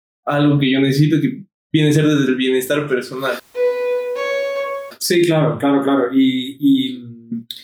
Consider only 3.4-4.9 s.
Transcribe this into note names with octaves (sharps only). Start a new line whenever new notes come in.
B4
C#5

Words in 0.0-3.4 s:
algo que yo necesito que viene a ser desde el bienestar personal.